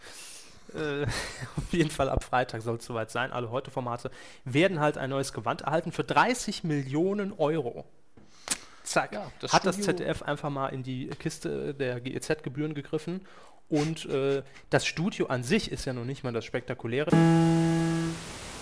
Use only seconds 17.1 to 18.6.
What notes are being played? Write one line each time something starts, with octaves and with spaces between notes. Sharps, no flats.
E3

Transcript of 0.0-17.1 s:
Äh, auf jeden Fall ab Freitag soll es soweit sein. Alle heute Formate werden halt ein neues Gewand erhalten für 30 Millionen Euro. Zack. Ja, das Hat das Studio- ZDF einfach mal in die Kiste der GEZ-Gebühren gegriffen. Und äh, das Studio an sich ist ja noch nicht mal das Spektakuläre.